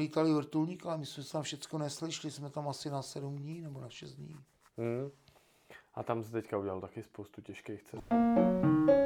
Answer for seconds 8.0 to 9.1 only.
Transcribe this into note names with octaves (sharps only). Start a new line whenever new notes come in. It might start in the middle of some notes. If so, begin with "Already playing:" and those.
A#3
F#3
D#3
C#4